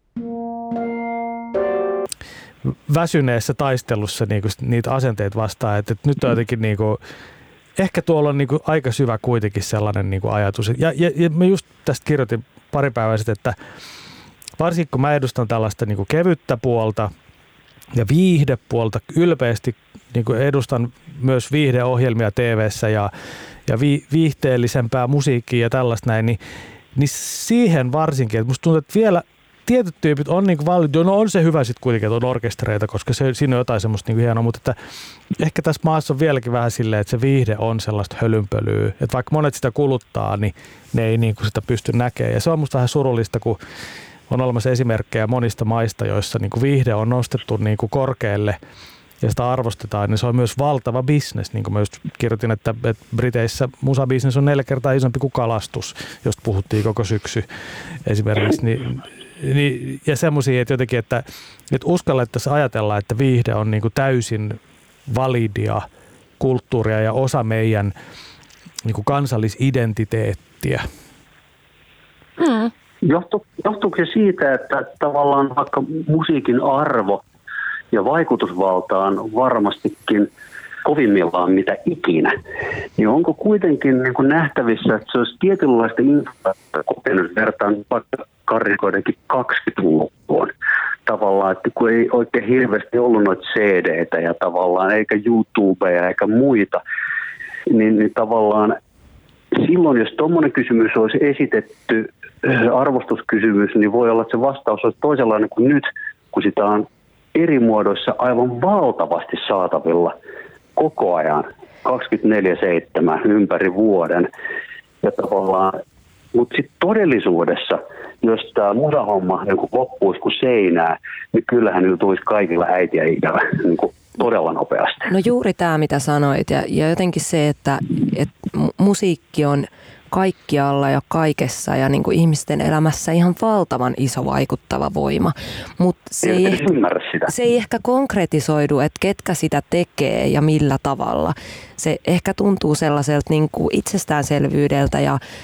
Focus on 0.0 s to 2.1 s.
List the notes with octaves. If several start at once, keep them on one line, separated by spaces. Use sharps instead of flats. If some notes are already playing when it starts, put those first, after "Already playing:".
A#3
A#3 F5
F#4 G4 C5 D5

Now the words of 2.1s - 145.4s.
väsyneessä taistelussa niin kuin niitä asenteita vastaan, että, että nyt on jotenkin niin kuin, ehkä tuolla on niin kuin aika syvä kuitenkin sellainen niin kuin ajatus. Ja, ja, ja mä just tästä kirjoitin pari päivää sitten, että varsinkin kun mä edustan tällaista niin kuin kevyttä puolta ja viihdepuolta, ylpeästi niin kuin edustan myös viihdeohjelmia tv ja, ja vi, viihteellisempää musiikkia ja tällaista näin, niin, niin siihen varsinkin, että musta tuntuu, että vielä tietyt tyypit on niin valmiit, no on se hyvä sitten kuitenkin, että on orkestereita, koska se, siinä on jotain semmoista niin hienoa, mutta että ehkä tässä maassa on vieläkin vähän silleen, että se viihde on sellaista hölynpölyä, että vaikka monet sitä kuluttaa, niin ne ei niin kuin sitä pysty näkemään. Ja se on musta vähän surullista, kun on olemassa esimerkkejä monista maista, joissa niin kuin viihde on nostettu niin kuin korkealle ja sitä arvostetaan, niin se on myös valtava bisnes. Niin kuin mä just kirjoitin, että, että Briteissä musabisnes on neljä kertaa isompi kuin kalastus, josta puhuttiin koko syksy esimerkiksi. Niin niin, ja semmoisia, että jotenkin, että, että uskallettaisiin ajatella, että viihde on niin kuin täysin validia kulttuuria ja osa meidän niin kuin kansallisidentiteettiä. Hmm. Johtu, johtuuko se siitä, että tavallaan vaikka musiikin arvo ja vaikutusvalta on varmastikin kovimmillaan mitä ikinä, niin onko kuitenkin niin kuin nähtävissä, että se olisi tietynlaista infrakokenut vertaan vaikka karikoidenkin 20-luvun tavallaan, että kun ei oikein hirveästi ollut noita cd ja tavallaan eikä YouTubeja eikä muita, niin, niin tavallaan silloin, jos tuommoinen kysymys olisi esitetty, äh, arvostuskysymys, niin voi olla, että se vastaus olisi toisenlainen kuin nyt, kun sitä on eri muodoissa aivan valtavasti saatavilla koko ajan 24-7 ympäri vuoden. Ja tavallaan mutta sitten todellisuudessa, jos tämä musahomma niin loppuisi kuin seinää, niin kyllähän nyt tulisi kaikilla äitiä ikävä niin todella nopeasti. No juuri tämä, mitä sanoit. Ja, ja jotenkin se, että, että musiikki on kaikkialla ja kaikessa ja niin kuin ihmisten elämässä ihan valtavan iso vaikuttava voima. Mutta se, ei, ehkä, se ei ehkä konkretisoidu, että ketkä sitä tekee ja millä tavalla. Se ehkä tuntuu sellaiselta niin kuin itsestäänselvyydeltä ja,